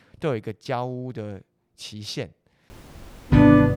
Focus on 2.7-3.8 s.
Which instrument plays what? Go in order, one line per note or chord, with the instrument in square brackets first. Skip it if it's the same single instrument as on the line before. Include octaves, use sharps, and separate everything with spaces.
[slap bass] G#1 C3 E3 [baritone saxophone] B3 [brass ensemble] D4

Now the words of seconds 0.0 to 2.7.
都有一个交屋的期限。